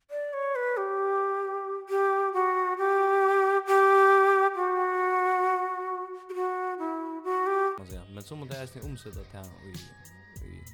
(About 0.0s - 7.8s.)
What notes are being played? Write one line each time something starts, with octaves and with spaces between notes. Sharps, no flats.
D5
C#5
B4
G4
G4
F#4
G4
G4
F#4
G4
F#4
E4
F#4
G4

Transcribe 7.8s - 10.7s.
man säga. Men så må det är sin omsätta till i i